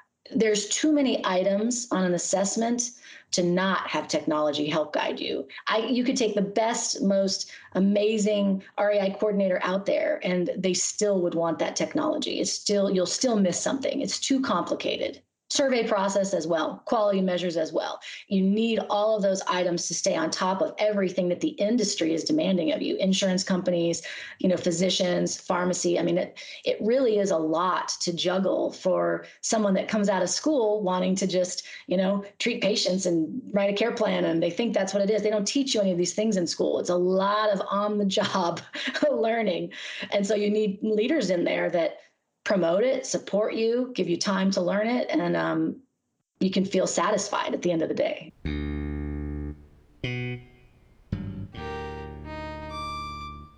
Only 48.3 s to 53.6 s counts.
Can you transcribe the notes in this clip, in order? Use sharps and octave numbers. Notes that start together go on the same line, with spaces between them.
D2
B2
G#1 G2 F#3
D2 A2 G4 A#4
D#4
D6